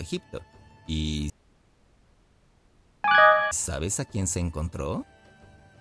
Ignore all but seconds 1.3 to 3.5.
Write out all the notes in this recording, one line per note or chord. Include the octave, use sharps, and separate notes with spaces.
D#5 G#5 D6 F#6 G#6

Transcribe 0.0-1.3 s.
Egipto. ¿Y